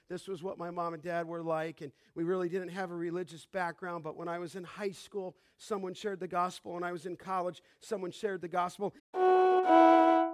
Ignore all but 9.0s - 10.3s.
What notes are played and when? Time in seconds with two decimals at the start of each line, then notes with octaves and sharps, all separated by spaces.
9.17 F#4
9.66 E4 F#5